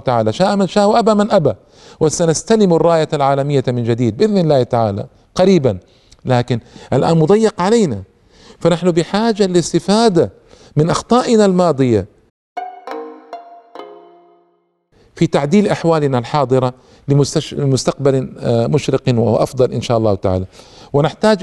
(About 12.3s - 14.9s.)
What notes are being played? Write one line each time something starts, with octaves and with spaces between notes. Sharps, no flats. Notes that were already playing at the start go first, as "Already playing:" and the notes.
G4 F#5
D#3 C4
F5
F3 G#4